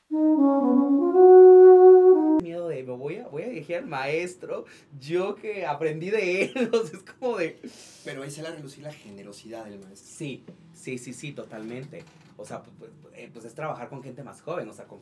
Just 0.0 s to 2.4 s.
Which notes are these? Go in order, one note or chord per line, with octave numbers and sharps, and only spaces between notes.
D#4
C#4
B3
C#4
C#4
F4
F#4
D#4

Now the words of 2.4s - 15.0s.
miedo de me voy a, voy a dirigir al maestro, yo que aprendí de él. O sea, es como de. Pero ahí sale a relucir la generosidad del maestro. Sí, sí, sí, sí, totalmente. O sea, pues, pues, eh, pues es trabajar con gente más joven, o sea, con